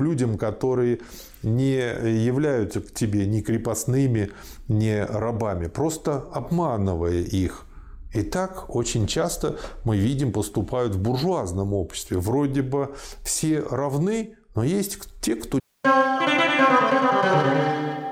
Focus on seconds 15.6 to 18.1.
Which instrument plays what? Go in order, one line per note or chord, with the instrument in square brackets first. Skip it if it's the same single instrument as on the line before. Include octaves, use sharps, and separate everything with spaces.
[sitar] C4
E4
D4
E4
D4
C4
B3
A3
C4
B3
G3
F#3
D3
C3
D3